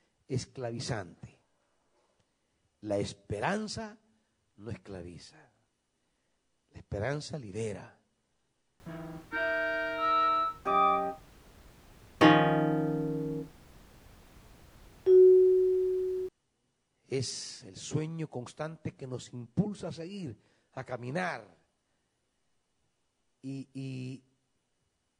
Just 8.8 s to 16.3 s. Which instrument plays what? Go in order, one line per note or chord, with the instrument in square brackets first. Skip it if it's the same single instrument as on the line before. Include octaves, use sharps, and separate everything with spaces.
[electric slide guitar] E3 D#4
[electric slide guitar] D#4 E5 [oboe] A#4 [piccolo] G6
[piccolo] E6
[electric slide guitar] F#2 C#4 [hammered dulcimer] G4 D#5 [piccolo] D6
[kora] D#3 F3 C#4
[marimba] F#4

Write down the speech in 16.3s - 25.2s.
Es el sueño constante que nos impulsa a seguir a caminar. Y,